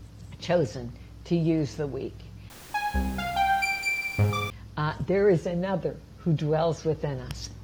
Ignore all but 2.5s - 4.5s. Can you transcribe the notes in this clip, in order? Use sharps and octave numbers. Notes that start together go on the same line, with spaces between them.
G#5
C2
F5
G5
D7
D7
G#2
D6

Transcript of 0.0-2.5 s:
chosen to use the weak.